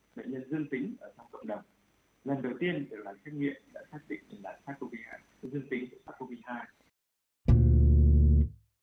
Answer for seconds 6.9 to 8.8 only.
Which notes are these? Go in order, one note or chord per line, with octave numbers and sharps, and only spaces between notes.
D2 A#2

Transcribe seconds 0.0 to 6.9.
bệnh nhân dương tính ở trong cộng đồng lần đầu tiên được làm xét nghiệm đã xác định là SARS-CoV-2 dương tính SARS-CoV-2